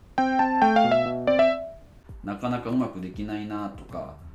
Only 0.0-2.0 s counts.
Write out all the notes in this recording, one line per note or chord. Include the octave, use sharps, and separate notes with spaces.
C4 G5
C4 A5
A3 G5
F5
B2
E5
B2
C4 D5
E5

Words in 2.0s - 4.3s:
なかなかうまくできないなとか